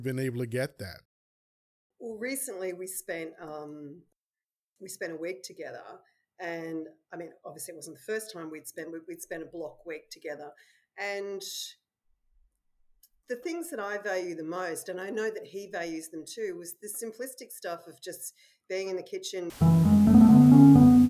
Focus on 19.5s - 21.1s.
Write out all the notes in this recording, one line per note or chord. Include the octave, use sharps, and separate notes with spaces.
F#2 E3
F#2 G#3
F#2 A3
B3
A3
D3 B3
D3 C#4
F#2 B3